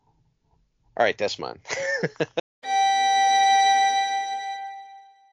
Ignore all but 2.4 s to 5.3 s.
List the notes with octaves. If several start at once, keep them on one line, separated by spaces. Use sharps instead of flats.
G5 B6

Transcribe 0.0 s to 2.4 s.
All right, that's mine.